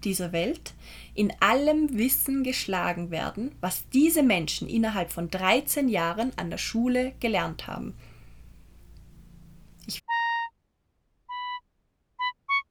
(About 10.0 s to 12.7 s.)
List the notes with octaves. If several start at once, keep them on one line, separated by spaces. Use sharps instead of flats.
A#5
B5
B5
C#6